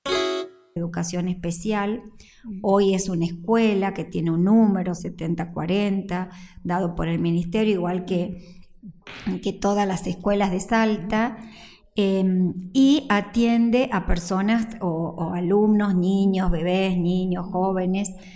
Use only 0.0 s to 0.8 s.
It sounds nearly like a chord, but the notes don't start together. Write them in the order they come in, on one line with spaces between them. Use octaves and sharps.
C#4 F#4 G#4 E4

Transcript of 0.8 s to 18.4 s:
educación especial. Hoy es una escuela que tiene un número 7040 dado por el ministerio, igual que, que todas las escuelas de Salta. Em, y atiende a personas o, alumnos, niños, bebés, niños, jóvenes